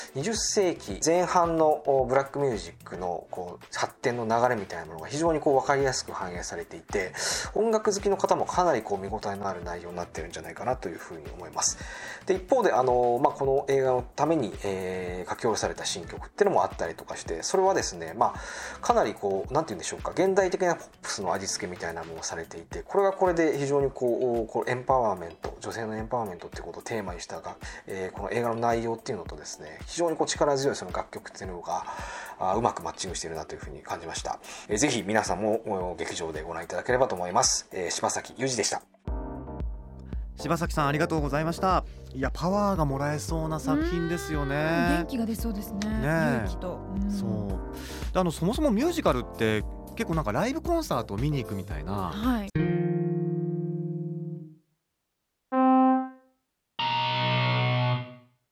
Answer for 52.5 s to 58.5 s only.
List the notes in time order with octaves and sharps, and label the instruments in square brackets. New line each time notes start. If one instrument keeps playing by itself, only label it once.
[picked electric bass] D#3 F3
[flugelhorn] C4
[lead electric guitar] B2 A#5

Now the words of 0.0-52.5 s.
20世紀前半のブラックミュージックのこう発展の流れみたいなものが非常にこう分かりやすく反映されていて 音楽好きの方もかなりこう見応えのある内容になってるんじゃないかなというふうに思います。で一方であの、まあ、この映画のために、えー書き下ろされた新曲っていうのもあったりとかしてそれはですね、まあ、かなりこうなんて言うんでしょうか現代的なポップスの味付けみたいなものをされていてこれがこれで非常にこうこうエンパワーメント女性のエンパワーメントっていうことをテーマにしたが、えーこの映画の内容っていうのとですね非常にこう力強いその楽曲っていうのがあうまくマッチングしているなというふうに感じました、えーぜひ皆さんもお劇場でご覧いただければと思います、えー柴崎裕二でした。柴崎さんありがとうございました。いやパワーがもらえそうな作品ですようんね元気が出そうですね。ねそう。であのそもそもミュージカルって結構なんかライブコンサートを見に行くみたいな、はい。